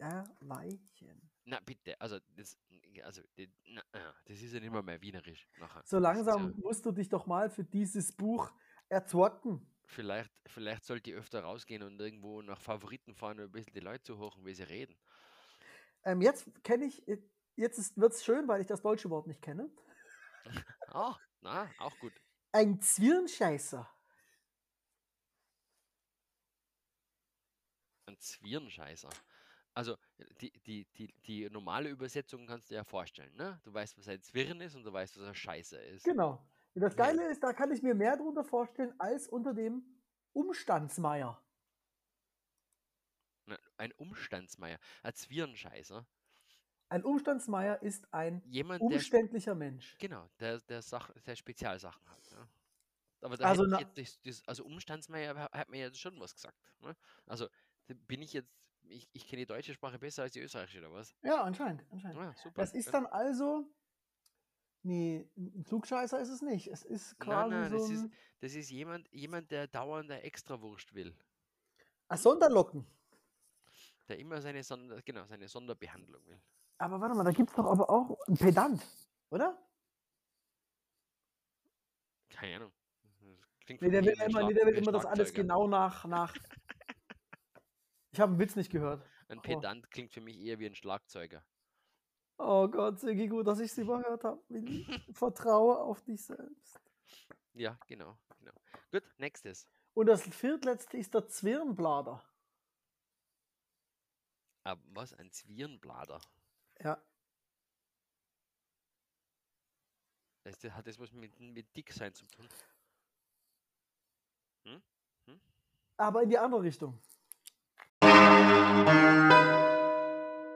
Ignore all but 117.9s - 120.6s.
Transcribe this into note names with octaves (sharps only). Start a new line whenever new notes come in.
G2
D#3
B4